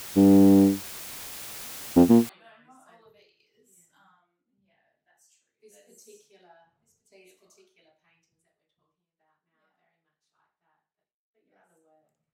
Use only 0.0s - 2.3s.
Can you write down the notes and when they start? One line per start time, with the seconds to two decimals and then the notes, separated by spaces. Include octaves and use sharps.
0.17 G2
1.96 F2
2.09 A#2